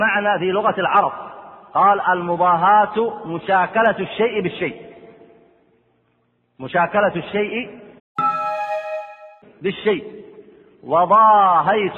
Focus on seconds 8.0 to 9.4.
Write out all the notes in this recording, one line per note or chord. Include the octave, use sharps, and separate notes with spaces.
D#5 G#5 E6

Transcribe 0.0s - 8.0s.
معنى في لغة العرب. قال المضاهاة مشاكلة الشيء بالشيء. مشاكلة الشيء